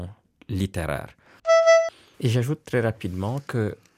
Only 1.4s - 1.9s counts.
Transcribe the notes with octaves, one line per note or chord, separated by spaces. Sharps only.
E5
E5